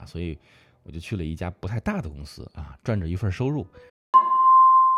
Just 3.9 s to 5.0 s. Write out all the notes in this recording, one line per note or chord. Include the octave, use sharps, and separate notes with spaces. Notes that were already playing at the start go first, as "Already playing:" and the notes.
C6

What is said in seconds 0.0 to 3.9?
所以我就去了一家不太大的公司啊，赚着一份收入。